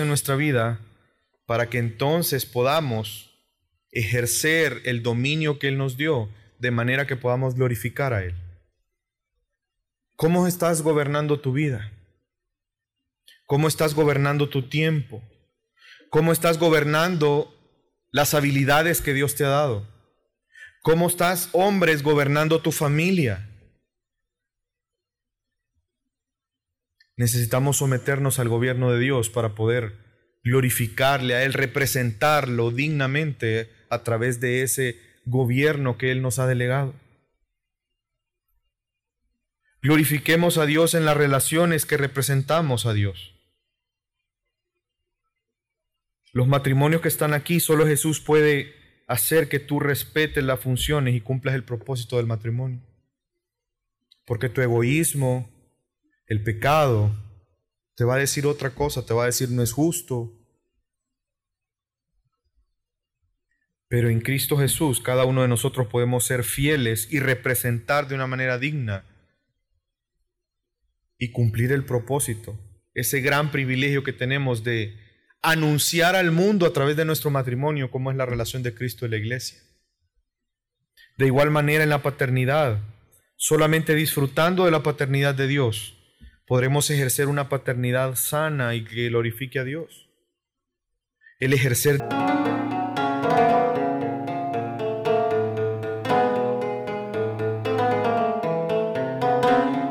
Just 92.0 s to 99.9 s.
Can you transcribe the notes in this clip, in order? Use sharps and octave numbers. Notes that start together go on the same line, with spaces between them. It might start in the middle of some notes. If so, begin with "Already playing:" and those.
Already playing: A#2 G#3
C#4
F#3
D4
A#2 C4
F#3
C#3 C#4
E3 A#3
B3
A#3
G3 B3
C#3
A#2
F3
A#2
A3
A3 A#3
A2
A2
A2
G#3 B3 C4
B2
G#3
G#3
A2
A2
A2 C4
B3
G#3
A#3
A3
E3
A3
C3
C#3 B3
C#3 B3 C4
F3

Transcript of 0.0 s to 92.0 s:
en nuestra vida para que entonces podamos ejercer el dominio que Él nos dio de manera que podamos glorificar a Él. ¿Cómo estás gobernando tu vida? ¿Cómo estás gobernando tu tiempo? ¿Cómo estás gobernando las habilidades que Dios te ha dado? ¿Cómo estás, hombres, gobernando tu familia? Necesitamos someternos al gobierno de Dios para poder glorificarle a Él, representarlo dignamente a través de ese gobierno que Él nos ha delegado. Glorifiquemos a Dios en las relaciones que representamos a Dios. Los matrimonios que están aquí, solo Jesús puede hacer que tú respetes las funciones y cumplas el propósito del matrimonio. Porque tu egoísmo, el pecado, te va a decir otra cosa, te va a decir no es justo. Pero en Cristo Jesús cada uno de nosotros podemos ser fieles y representar de una manera digna y cumplir el propósito, ese gran privilegio que tenemos de anunciar al mundo a través de nuestro matrimonio cómo es la relación de Cristo y la iglesia. De igual manera en la paternidad, solamente disfrutando de la paternidad de Dios, podremos ejercer una paternidad sana y que glorifique a Dios. El ejercer